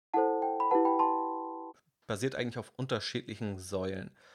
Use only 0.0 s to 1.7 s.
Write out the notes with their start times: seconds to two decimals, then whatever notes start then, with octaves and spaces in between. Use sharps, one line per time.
0.14 E4 A4 C5 F#5 A5
0.42 G5
0.60 B5
0.71 E4 G4 B4 F#5 A5
0.85 G5 B5
0.99 A5 C6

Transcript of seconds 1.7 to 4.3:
basiert eigentlich auf unterschiedlichen Säulen.